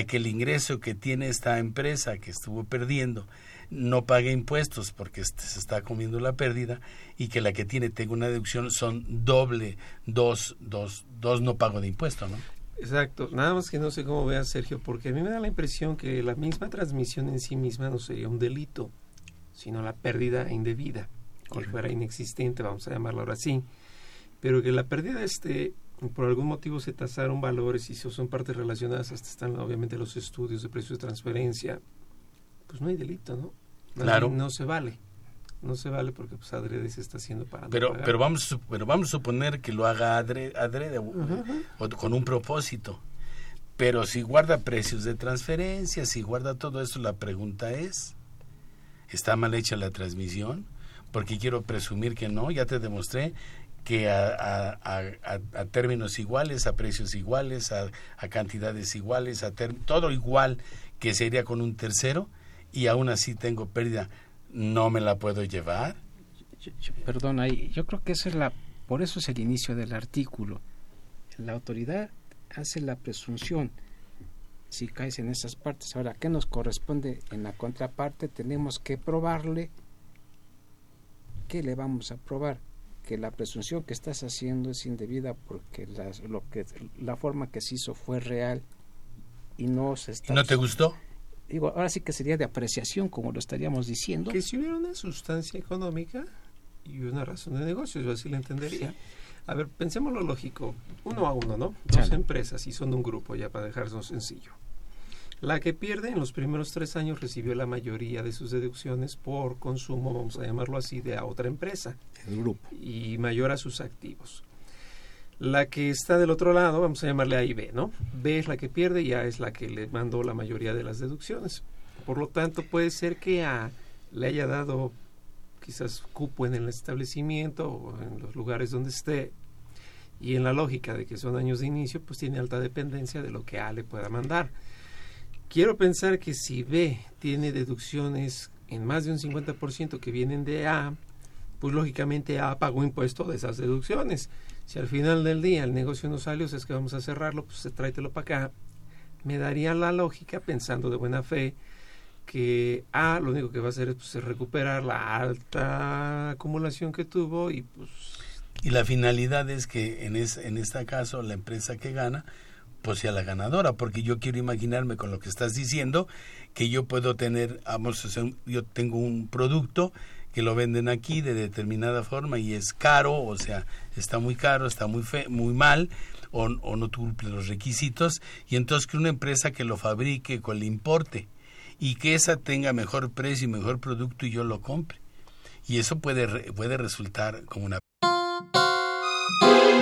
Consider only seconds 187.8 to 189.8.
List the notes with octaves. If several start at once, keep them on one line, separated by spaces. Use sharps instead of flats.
F4
F#4 C5 F5
D#6
B3 E4 F4 G4 G#4 C5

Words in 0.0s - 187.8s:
que el ingreso que tiene esta empresa que estuvo perdiendo no pague impuestos porque se está comiendo la pérdida y que la que tiene tenga una deducción son doble, dos, dos, dos no pago de impuestos, ¿no? Exacto, nada más que no sé cómo vea Sergio, porque a mí me da la impresión que la misma transmisión en sí misma no sería un delito, sino la pérdida indebida, que fuera inexistente, vamos a llamarlo ahora así pero que la pérdida este por algún motivo se tasaron valores y son partes relacionadas, hasta están obviamente los estudios de precios de transferencia, pues no hay delito, ¿no? claro. No se vale. No se vale porque pues adrede se está haciendo para pero pero vamos pero vamos a suponer que lo haga adrede, adrede o con un propósito pero si guarda precios de transferencia si guarda todo eso la pregunta es está mal hecha la transmisión porque quiero presumir que no ya te demostré que a, a, términos iguales, a precios iguales, a, cantidades iguales, a todo igual que sería con un tercero y aún así tengo pérdida, ¿no me la puedo llevar? Perdón, yo creo que eso es la, por eso es el inicio del artículo. La autoridad hace la presunción si caes en esas partes. Ahora, ¿qué nos corresponde en la contraparte? Tenemos que probarle. ¿Qué le vamos a probar? Que la presunción que estás haciendo es indebida porque la, lo que, la forma que se hizo fue real y no se está... ¿No te gustó? Digo, ahora sí que sería de apreciación, como lo estaríamos diciendo. Que si hubiera una sustancia económica y una razón de negocio, yo así la entendería. A ver, pensemos lo lógico, uno a uno, ¿no? Dos empresas y son un grupo, ya para dejarnos sencillo. La que pierde en los primeros tres años recibió la mayoría de sus deducciones por consumo, vamos a llamarlo así, de a otra empresa. El grupo. Y mayor a sus activos. La que está del otro lado, vamos a llamarle A y B, ¿no? B es la que pierde y A es la que le mandó la mayoría de las deducciones. Por lo tanto, puede ser que A le haya dado quizás cupo en el establecimiento o en los lugares donde esté y en la lógica de que son años de inicio, pues tiene alta dependencia de lo que A le pueda mandar. Quiero pensar que si B tiene deducciones en más de un 50% que vienen de A, pues lógicamente A pagó impuesto de esas deducciones. Si al final del día el negocio no salió, es que vamos a cerrarlo, pues tráetelo para acá. Me daría la lógica, pensando de buena fe, que A lo único que va a hacer es pues, recuperar la alta acumulación que tuvo y pues... Y la finalidad es que en, es, en este caso la empresa que gana pues sea la ganadora, porque yo quiero imaginarme con lo que estás diciendo que yo puedo tener, vamos, yo tengo un producto que lo venden aquí de determinada forma y es caro, o sea, está muy caro, está muy fe, muy mal o, o no cumple los requisitos y entonces que una empresa que lo fabrique con el importe y que esa tenga mejor precio y mejor producto y yo lo compre. Y eso puede, puede resultar como una